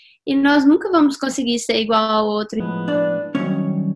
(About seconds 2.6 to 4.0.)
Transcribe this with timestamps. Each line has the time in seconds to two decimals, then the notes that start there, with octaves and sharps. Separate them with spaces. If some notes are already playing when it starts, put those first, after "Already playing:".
Already playing: A2 F3 G#3 B3
2.88 D4 D5
3.35 G2 D#3 F#3 C#4 C#5